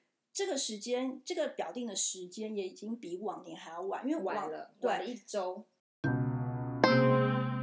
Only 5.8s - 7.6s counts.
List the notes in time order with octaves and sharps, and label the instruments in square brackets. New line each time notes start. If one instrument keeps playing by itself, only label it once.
[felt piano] C#2 B2 [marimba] G6
[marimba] C3 A#3 [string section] G#3 C4 [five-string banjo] C5